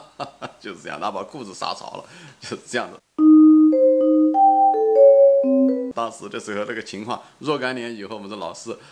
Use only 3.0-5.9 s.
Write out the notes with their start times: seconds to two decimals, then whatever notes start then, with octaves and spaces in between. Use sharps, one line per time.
3.19 D#4
3.72 C5
4.01 D#4
4.34 G5
4.74 A4
4.96 C#5
5.44 C4
5.69 B4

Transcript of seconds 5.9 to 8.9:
当时的时候那个情况，若干年以后，我们的老师